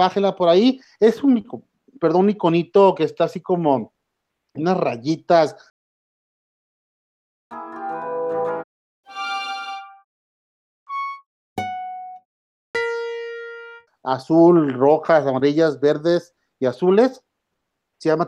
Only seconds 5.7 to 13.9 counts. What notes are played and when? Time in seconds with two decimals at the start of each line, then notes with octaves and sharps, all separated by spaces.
7.51 A#3 E4 G#4
7.72 F4 G4
7.89 E3 B4
8.01 C#3
8.29 A2 E3 G3
8.45 G3 G#3 C#4 A#4
9.11 G5 D6 F6
10.88 C#6
11.58 F#5
12.75 A#4 B6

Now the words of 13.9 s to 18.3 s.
azul, rojas, amarillas, verdes y azules. Se llama